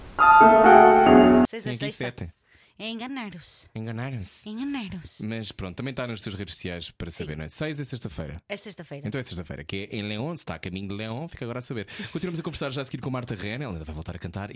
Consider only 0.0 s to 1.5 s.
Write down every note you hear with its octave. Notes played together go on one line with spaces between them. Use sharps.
A5 D#6 F6
A3 A#3 A4
A3 F#4 G#4 A4 F#5 G5
E2 F#3 D4 E4 G#4 F7